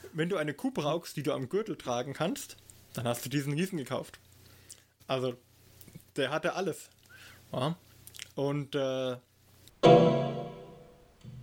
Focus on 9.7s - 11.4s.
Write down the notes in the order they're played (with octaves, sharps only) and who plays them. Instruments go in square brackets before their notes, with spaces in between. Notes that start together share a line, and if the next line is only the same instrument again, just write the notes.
[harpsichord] C#3 E3 G3 A#3 E4 F#4